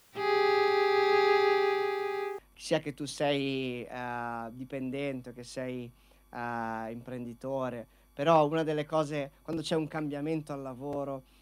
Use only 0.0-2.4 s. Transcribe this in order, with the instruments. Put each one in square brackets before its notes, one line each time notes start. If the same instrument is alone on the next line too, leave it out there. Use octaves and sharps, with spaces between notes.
[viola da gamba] G4 G#4